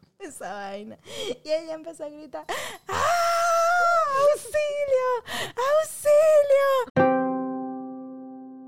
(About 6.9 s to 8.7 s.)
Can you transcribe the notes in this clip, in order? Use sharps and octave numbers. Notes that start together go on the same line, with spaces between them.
C4 G4